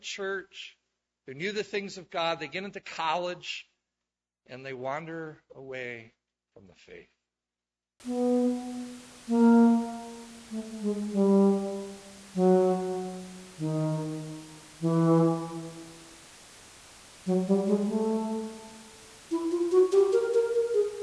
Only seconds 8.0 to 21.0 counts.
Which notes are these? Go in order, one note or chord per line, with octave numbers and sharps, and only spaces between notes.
B3
A#3
A3
G#3
G3
F#3
D#3
E3
F#3
G3
G#3
A3
E4
F4
F#4
G4
A#4
A#4
A#4
G#4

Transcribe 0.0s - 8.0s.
church, who knew the things of God, they get into college and they wander away from the faith.